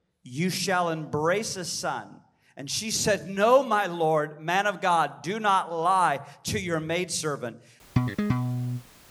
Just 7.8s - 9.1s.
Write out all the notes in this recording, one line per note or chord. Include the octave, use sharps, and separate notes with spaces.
B2
G2
G#3
B2